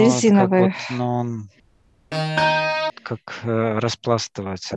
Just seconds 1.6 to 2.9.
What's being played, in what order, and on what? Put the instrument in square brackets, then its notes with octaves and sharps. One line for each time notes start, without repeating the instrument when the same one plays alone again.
[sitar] D#3
[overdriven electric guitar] D#4 [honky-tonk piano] G6